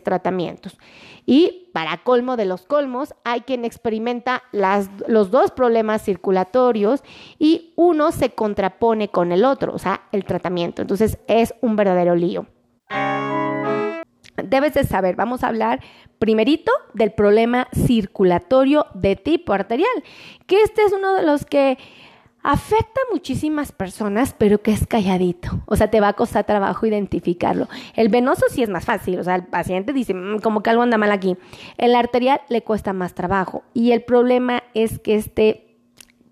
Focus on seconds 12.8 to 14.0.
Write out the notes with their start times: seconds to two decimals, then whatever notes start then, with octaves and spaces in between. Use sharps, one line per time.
12.91 C#3 G#3 G#4 C#5 D5 G5
13.30 D#4 B5
13.64 A3 E4 G#4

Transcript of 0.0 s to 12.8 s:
tratamientos. Y para colmo de los colmos, hay quien experimenta las, los dos problemas circulatorios y uno se contrapone con el otro, o sea, el tratamiento. Entonces es un verdadero lío.